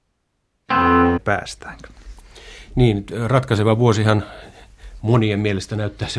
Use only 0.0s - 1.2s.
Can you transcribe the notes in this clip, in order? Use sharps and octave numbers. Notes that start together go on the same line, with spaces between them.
F2 B3 C4